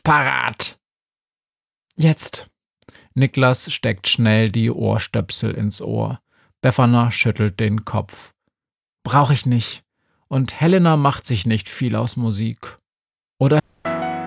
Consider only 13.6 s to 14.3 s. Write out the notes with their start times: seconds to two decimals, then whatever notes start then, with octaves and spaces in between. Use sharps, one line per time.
13.85 F#2 E3 B3 E5
14.02 F#5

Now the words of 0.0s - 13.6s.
parat? Jetzt. Niklas steckt schnell die Ohrstöpsel ins Ohr. Befana schüttelt den Kopf. Brauch ich nicht. Und Helena macht sich nicht viel aus Musik. Oder